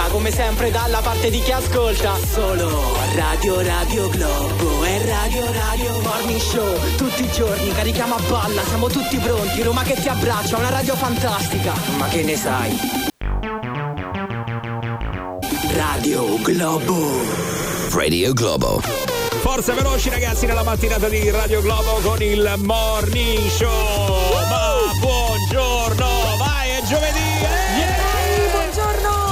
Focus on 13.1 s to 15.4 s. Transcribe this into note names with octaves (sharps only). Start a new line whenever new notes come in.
G1
A3
B2
D3
F#2
G3
A#2
A#2
A#2
A#2
A1
F#2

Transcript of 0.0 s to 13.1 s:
come sempre dalla parte di chi ascolta. Solo Radio Radio Globo e Radio Radio Morning Show. Tutti i giorni carichiamo a balla, siamo tutti pronti, Roma che ti abbraccia, una radio fantastica. Ma che ne sai?